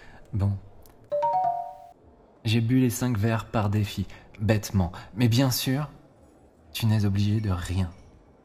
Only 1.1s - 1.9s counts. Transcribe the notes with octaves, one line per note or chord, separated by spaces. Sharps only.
D5
A#5
F#5
F5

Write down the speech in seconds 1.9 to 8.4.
j'ai bu les cinq verres par défi, bêtement, mais bien sûr, tu n'es obligé de rien.